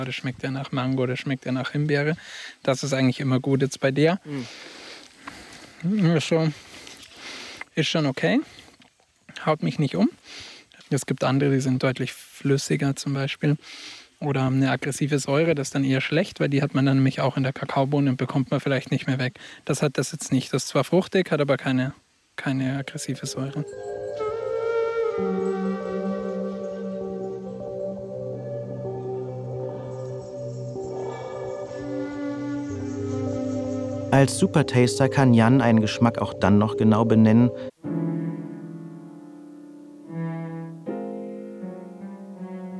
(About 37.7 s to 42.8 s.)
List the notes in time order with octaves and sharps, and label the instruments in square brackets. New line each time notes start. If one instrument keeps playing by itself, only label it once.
[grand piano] D3 F3 G#3 C#4 E4 [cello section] E3
[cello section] E3
[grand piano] G#3 C4 F4 A#4
[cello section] F#3
G3
F#3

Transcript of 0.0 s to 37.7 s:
das schmeckt ja nach Mango, das schmeckt ja nach Himbeere, das ist eigentlich immer gut. Jetzt bei der Mhm. ist, schon, ist schon okay, haut mich nicht um. Es gibt andere, die sind deutlich flüssiger zum Beispiel oder eine aggressive Säure, das ist dann eher schlecht, weil die hat man dann nämlich auch in der Kakaobohne und bekommt man vielleicht nicht mehr weg. Das hat das jetzt nicht. Das ist zwar fruchtig, hat aber keine, keine aggressive Säure. Als Supertaster kann Jan einen Geschmack auch dann noch genau benennen,